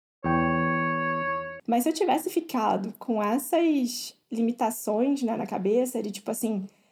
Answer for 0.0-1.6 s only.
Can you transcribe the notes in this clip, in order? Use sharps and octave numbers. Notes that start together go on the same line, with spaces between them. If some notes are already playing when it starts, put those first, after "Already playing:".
E2 C#5 G5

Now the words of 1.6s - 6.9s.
Mas se eu tivesse ficado com essas limitações né, na cabeça, de tipo assim,